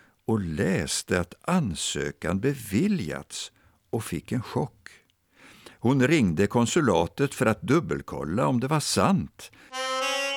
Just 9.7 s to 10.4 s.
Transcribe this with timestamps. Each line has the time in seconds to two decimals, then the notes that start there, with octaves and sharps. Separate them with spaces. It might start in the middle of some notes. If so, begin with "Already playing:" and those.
9.73 C4
10.01 C#4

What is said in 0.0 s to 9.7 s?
och läste att ansökan beviljats och fick en chock. Hon ringde konsulatet för att dubbelkolla om det var sant